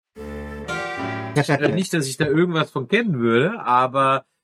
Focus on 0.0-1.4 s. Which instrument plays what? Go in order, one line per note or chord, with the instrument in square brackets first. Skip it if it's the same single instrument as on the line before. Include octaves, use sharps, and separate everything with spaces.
[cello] D2 [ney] A4
[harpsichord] F4 A#4 D5 [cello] G4 [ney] F#5
[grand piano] F#2 A2 F#3 [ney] G5